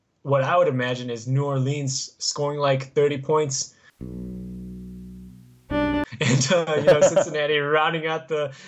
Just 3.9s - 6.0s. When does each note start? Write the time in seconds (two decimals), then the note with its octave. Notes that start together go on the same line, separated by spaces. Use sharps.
4.01 B1
5.71 B1 F#2 G3 D4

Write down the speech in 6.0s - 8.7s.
and uh, you know Cincinnati rounding out the